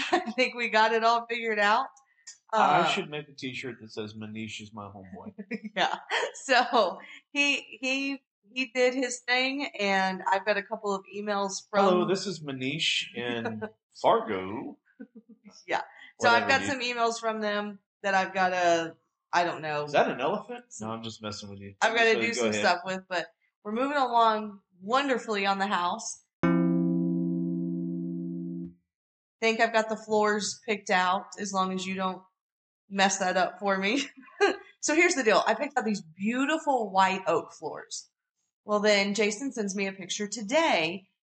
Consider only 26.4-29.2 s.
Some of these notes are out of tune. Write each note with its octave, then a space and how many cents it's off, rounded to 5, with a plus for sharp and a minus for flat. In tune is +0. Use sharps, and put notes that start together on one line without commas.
F3 +0 C4 +25 E4 +0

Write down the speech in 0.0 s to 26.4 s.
I think we got it all figured out. I Uh, should make a T-shirt that says "Manish is my homeboy." yeah. So he he he did his thing, and I've got a couple of emails from. Hello, this is Manish in Fargo. Yeah. so I've got dude. some emails from them that I've got to. I don't know. Is that an elephant? No, I'm just messing with you. I've got to So do some ahead. stuff with, but we're moving along wonderfully on the house.